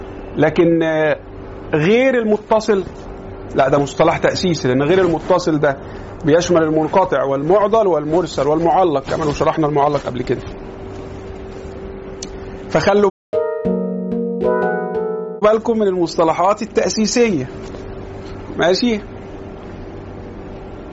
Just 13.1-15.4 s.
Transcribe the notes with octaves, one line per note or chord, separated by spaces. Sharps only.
A4 A#4 D#5
F#3 A#3 A4 D#5
A#3
F#4 A4 B4 D#5
F3 G#4 D#5 F#5
A4